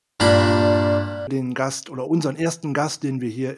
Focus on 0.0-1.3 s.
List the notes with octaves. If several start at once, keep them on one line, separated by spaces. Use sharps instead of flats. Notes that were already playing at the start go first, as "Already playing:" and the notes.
G2 A#2 D4 B5 D6